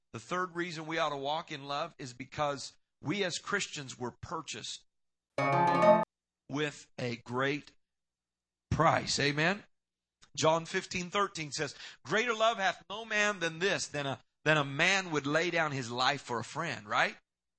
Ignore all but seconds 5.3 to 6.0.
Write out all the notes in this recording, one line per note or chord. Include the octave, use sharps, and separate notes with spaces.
C#3 C#5
F3
F3
C#5
A3 D#5